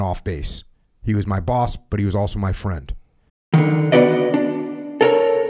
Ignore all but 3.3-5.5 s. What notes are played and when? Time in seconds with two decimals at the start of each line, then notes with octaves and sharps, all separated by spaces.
3.54 D3 D#3
3.92 B3 D4 F#4 B4 D5 D#5
4.34 D4
5.01 A4 A#4 C#5